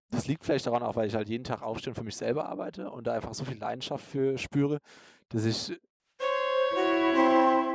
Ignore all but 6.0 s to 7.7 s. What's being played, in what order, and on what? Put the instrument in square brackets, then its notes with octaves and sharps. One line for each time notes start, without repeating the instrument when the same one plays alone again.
[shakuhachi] C5 [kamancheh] C#5
[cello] E4 [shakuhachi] F#4
[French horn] C4 [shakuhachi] C6